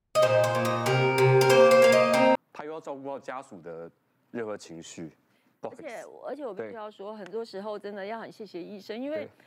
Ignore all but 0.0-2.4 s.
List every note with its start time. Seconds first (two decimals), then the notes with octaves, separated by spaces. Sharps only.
0.15 D#5
0.22 A#2 C5
0.44 C5
0.55 A#2
0.65 D#5
0.86 C3 A#4
1.18 C3
1.41 A#4
1.50 A#3 C5
1.71 C5
1.82 A#3 F5
1.92 D#5
2.14 C4 A#5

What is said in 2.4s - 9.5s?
他又要照顾到家属的任何情绪。而且，而且我必须要说，很多时候真的要很谢谢医生，因为